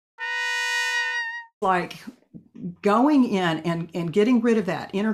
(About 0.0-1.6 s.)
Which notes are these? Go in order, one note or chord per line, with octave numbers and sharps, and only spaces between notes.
B4 A#5